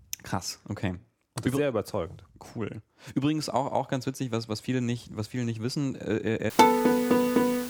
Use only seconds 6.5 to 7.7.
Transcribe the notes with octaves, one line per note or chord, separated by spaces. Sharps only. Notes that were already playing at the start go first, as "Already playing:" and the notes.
B3 A4
B3
B3
B3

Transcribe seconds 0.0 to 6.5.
Krass, okay. Ist sehr überzeugend. Cool. Übrigens auch, auch ganz witzig, was, was, viele nicht, was viele nicht wissen, äh, er